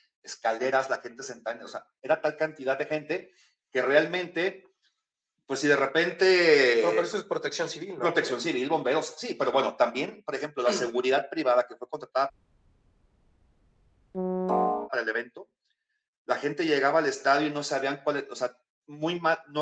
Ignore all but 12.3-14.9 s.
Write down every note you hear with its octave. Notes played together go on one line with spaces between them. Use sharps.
F#3
G#3 A#3 D4 F#5